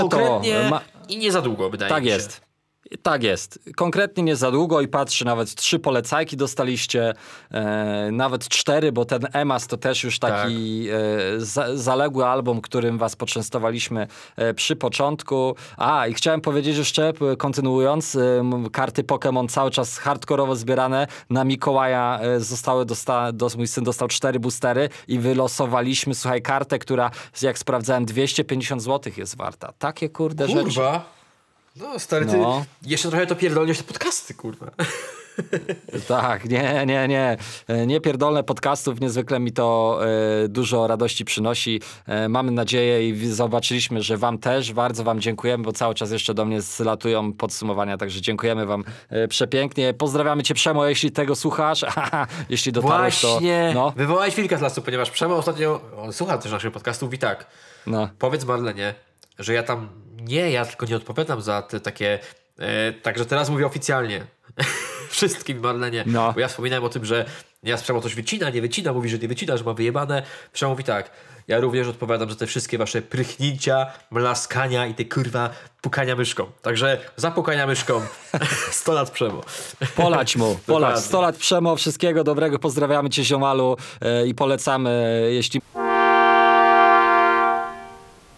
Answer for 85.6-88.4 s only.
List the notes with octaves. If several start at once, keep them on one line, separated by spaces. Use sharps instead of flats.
A#3 F4 G4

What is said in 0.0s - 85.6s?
to. konkretnie Ma- i nie za długo, wydaje Tak mi się. jest. Tak jest. Konkretnie nie za długo i patrzę, nawet trzy polecajki dostaliście, e, nawet cztery, bo ten Emas to też już taki e, za, zaległy album, którym was poczęstowaliśmy e, przy początku. A, i chciałem powiedzieć jeszcze, kontynuując, e, karty Pokémon cały czas hardkorowo zbierane. Na Mikołaja e, zostały, dosta, dos, mój syn dostał cztery boostery i wylosowaliśmy, słuchaj, kartę, która, jak sprawdzałem, 250 zł jest warta. Takie kurde rzeczy. No, stary, ty No. jeszcze trochę to pierdolniesz te podcasty, kurwa. Tak, nie, nie, nie. Nie pierdolne podcastów, niezwykle mi to e, dużo radości przynosi. E, mamy nadzieję i zobaczyliśmy, że wam też. Bardzo wam dziękujemy, bo cały czas jeszcze do mnie zlatują podsumowania, także dziękujemy wam e, przepięknie. Pozdrawiamy cię Przemo, jeśli tego słuchasz. jeśli dotarłeś, Właśnie. to... No, Wywołałeś wilka z lasu, ponieważ Przemo ostatnio on słucha też naszych podcastów i tak. no. Powiedz Marlenie, że ja tam nie, ja tylko nie odpowiadam za te takie. E, także teraz mówię oficjalnie. wszystkim Marlenie. No. Bo ja wspominałem o tym, że ja Przemo coś wycina, nie wycina, mówi, że nie wycina, że ma wyjebane. Przemo mówi tak, ja również odpowiadam za te wszystkie wasze prychnięcia, mlaskania i te kurwa pukania myszką. Także zapukania myszką 100 lat Przemo. Polać mu, polać. Dokładnie. 100 lat przemo, wszystkiego dobrego, pozdrawiamy cię ziomalu e, i polecamy, jeśli